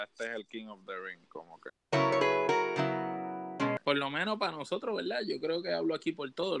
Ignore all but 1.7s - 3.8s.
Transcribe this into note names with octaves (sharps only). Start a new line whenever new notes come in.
C#3 F#3 B3 E4 A#4 C#5
C#5
G#4 B4
F#4 A#4
C#3 F#3 B3 E4
B2 G#3 C#4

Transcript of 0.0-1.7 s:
este es el king of the ring como que.